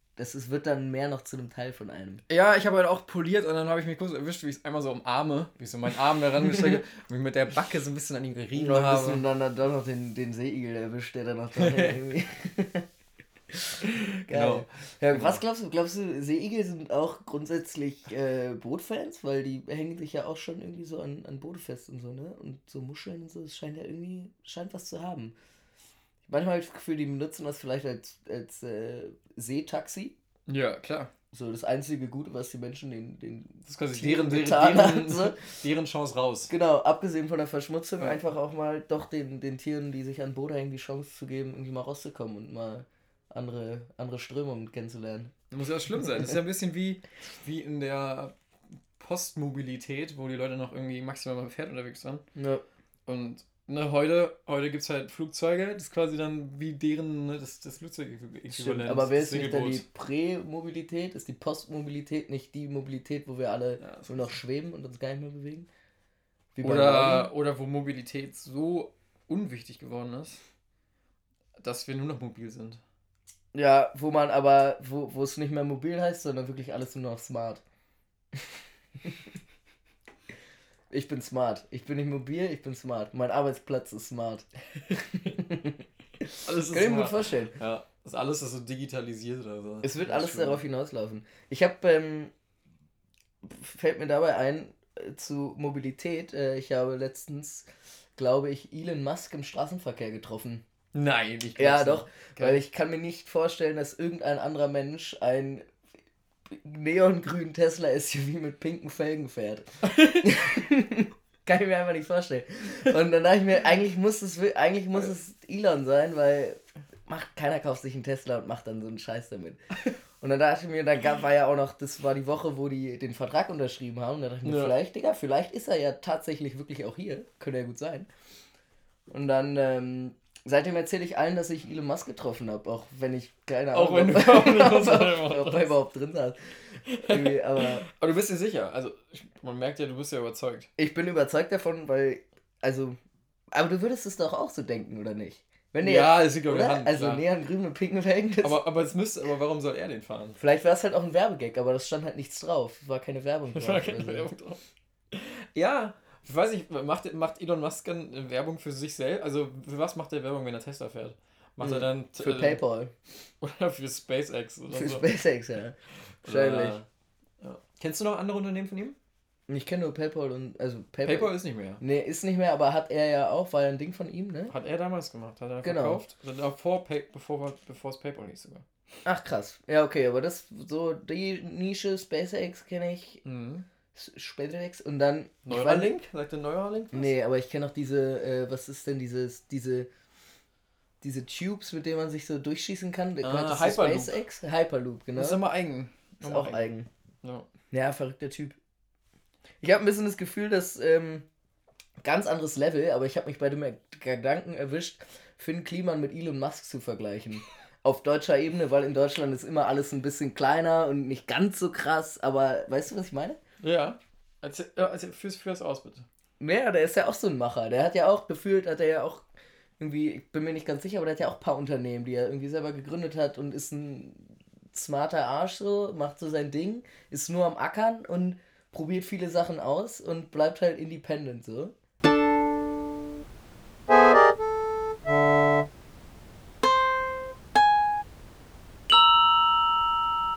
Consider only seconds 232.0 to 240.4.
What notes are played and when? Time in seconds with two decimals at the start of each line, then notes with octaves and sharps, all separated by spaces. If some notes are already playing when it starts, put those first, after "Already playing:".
232.04 D4 A4 A5
233.90 B3 G#4 A4 C5 E5 G#5
234.13 G4 G#4 A#4 D5 D#5
234.39 A4
235.06 D3 E5
236.63 C5
237.55 G#5
238.90 A#5 E6 F7 F#7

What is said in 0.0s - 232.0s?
das ist, wird dann mehr noch zu einem Teil von einem. Ja, ich habe halt auch poliert und dann habe ich mich kurz erwischt, wie ich es einmal so umarme, wie ich so meinen Arm da rangestecke und mich mit der Backe so ein bisschen an ihn gerieben habe. Und dann, dann doch noch den, den Seeigel erwischt, der dann noch da irgendwie. Geil. Genau. Ja, was glaubst du? Glaubst du, Seeigel sind auch grundsätzlich äh, Bootfans? Weil die hängen sich ja auch schon irgendwie so an, an Boote fest und so, ne? Und so Muscheln und so, das scheint ja irgendwie, scheint was zu haben. Manchmal habe ich das Gefühl, die benutzen das vielleicht als, als äh, Seetaxi. Ja, klar. So das einzige Gute, was die Menschen den, den das ist quasi deren, deren, deren, so. deren Chance raus. Genau, abgesehen von der Verschmutzung, ja. einfach auch mal doch den, den Tieren, die sich an Boote hängen, die Chance zu geben, irgendwie mal rauszukommen und mal andere, andere Strömungen kennenzulernen. Das muss ja schlimm sein. Das ist ja ein bisschen wie, wie in der Postmobilität, wo die Leute noch irgendwie maximal beim Pferd unterwegs waren. Ja. Und ne, heute, heute gibt es halt Flugzeuge, das ist quasi dann wie deren, ne, das, das Flugzeug-Äquivalent. Aber wer ist nicht dann die Prämobilität? Ist die Postmobilität nicht die Mobilität, wo wir alle ja, nur noch schweben und uns gar nicht mehr bewegen? oder, oder wo Mobilität so unwichtig geworden ist, dass wir nur noch mobil sind. Ja, wo man aber, wo, wo es nicht mehr mobil heißt, sondern wirklich alles nur noch smart. Ich bin smart. Ich bin nicht mobil, ich bin smart. Mein Arbeitsplatz ist smart. alles ist Kann ich mir gut vorstellen. Ja, das alles ist so digitalisiert oder so. Es wird alles darauf hinauslaufen. Ich habe, ähm, fällt mir dabei ein, äh, zu Mobilität. Äh, ich habe letztens, glaube ich, Elon Musk im Straßenverkehr getroffen. Nein, ich Ja, doch, nicht. weil ich kann mir nicht vorstellen, dass irgendein anderer Mensch ein neongrünen Tesla SUV mit pinken Felgen fährt. Kann ich mir einfach nicht vorstellen. Und dann dachte ich mir, eigentlich muss es, eigentlich muss es Elon sein, weil macht, keiner kauft sich einen Tesla und macht dann so einen Scheiß damit. Und dann dachte ich mir, dann gab, war ja auch noch, das war die Woche, wo die den Vertrag unterschrieben haben. Und da dachte ich mir, ja. vielleicht, Digga, vielleicht ist er ja tatsächlich wirklich auch hier. Könnte ja gut sein. Und dann ähm, Seitdem erzähle ich allen, dass ich Elon Musk getroffen habe, auch wenn ich keine Ahnung auch wenn du ob, ob er überhaupt drin saß. Aber, aber du bist dir sicher, also man merkt ja, du bist ja überzeugt. Ich bin überzeugt davon, weil, also, aber du würdest es doch auch so denken, oder nicht? Wenn der ja, es liegt auf der Hand. Also Neon Grün mit pinken Felgen. Aber, aber es müsste, aber warum soll er den fahren? Vielleicht war es halt auch ein Werbegag, aber das stand halt nichts drauf. Es war keine Werbung drauf. War keine so. Werbung drauf. Ja, ich weiß nicht, macht, macht Elon Musk Werbung für sich selbst? Also für was macht er Werbung, wenn er Tesla fährt? Macht er hm, dann... Für äh, PayPal. Oder für SpaceX oder Für so. SpaceX, ja. Wahrscheinlich. Ja. Kennst du noch andere Unternehmen von ihm? Ich kenne nur PayPal und also PayPal, PayPal ist nicht mehr. Nee, ist nicht mehr, aber hat er ja auch, war ja ein Ding von ihm, ne? Hat er damals gemacht, hat er genau. verkauft. Also davor, Pay, bevor, bevor es PayPal hieß sogar. Ach krass. Ja, okay, aber das so die Nische SpaceX kenne ich. Mhm. SpaceX und dann. Neuralink? Sagt der Neuralink? Was? Nee, aber ich kenne auch diese, äh, was ist denn dieses, diese, diese Tubes, mit denen man sich so durchschießen kann. Ah, Hyperloop. SpaceX? Hyperloop, genau. Das ist immer eigen. Ist auch eigen. eigen. Ja. ja, verrückter Typ. Ich habe ein bisschen das Gefühl, dass ähm, ganz anderes Level, aber ich habe mich bei dem Gedanken erwischt, Finn Kliman mit Elon Musk zu vergleichen. auf deutscher Ebene, weil in Deutschland ist immer alles ein bisschen kleiner und nicht ganz so krass, aber weißt du, was ich meine? Ja. Erzähl, erzähl, führ's, führ's aus, bitte. Ja, der ist ja auch so ein Macher. Der hat ja auch gefühlt, hat er ja auch irgendwie, ich bin mir nicht ganz sicher, aber der hat ja auch ein paar Unternehmen, die er irgendwie selber gegründet hat und ist ein smarter Arsch so, macht so sein Ding, ist nur am Ackern und probiert viele Sachen aus und bleibt halt independent so.